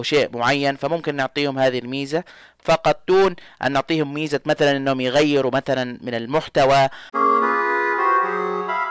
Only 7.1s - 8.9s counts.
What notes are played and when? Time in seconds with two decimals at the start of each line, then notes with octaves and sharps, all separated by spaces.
7.14 A#3 C#4 G#4
7.42 F4 G#4 B4
7.98 F#4 G4 C5
8.23 F#3 G#4
8.68 E5 F5 B5